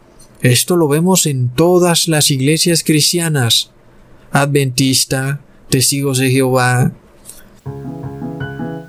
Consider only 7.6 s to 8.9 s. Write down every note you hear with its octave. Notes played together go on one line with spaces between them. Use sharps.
C#2
C#3 E3
C#2
C#3 E3
C#2 F#6
C#3 E3